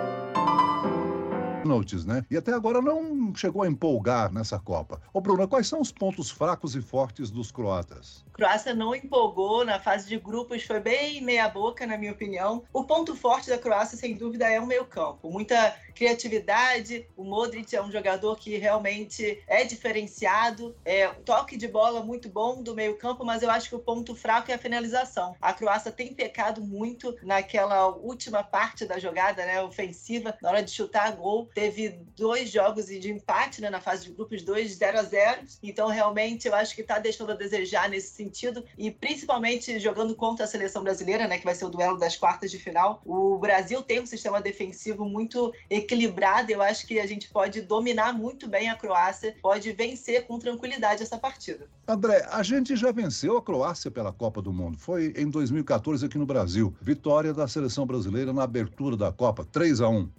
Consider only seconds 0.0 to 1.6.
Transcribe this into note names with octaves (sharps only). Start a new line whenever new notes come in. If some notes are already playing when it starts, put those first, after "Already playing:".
Already playing: B2 G3 C4 D5 F5
G2 D3 F3 A5 C6
B5 D6
B5 D6
F2 E3 G3 C4
G2 F3 B3